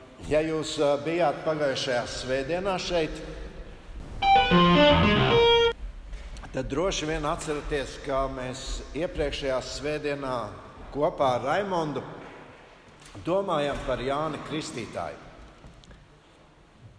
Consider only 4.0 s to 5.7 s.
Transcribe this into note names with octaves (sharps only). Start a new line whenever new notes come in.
G5
B4
F3
D4
E2
G#3
C2
A#4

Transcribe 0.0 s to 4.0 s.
ja jūs uh, bijāt pagājušajā svētdienā šeit,